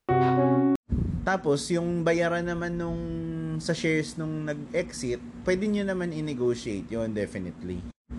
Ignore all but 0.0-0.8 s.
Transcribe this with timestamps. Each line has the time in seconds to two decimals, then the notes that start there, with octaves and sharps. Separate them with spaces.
0.09 C3 F#4
0.36 C#4